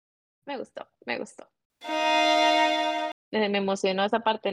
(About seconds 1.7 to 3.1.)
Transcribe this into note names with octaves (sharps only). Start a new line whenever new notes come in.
D#4 F5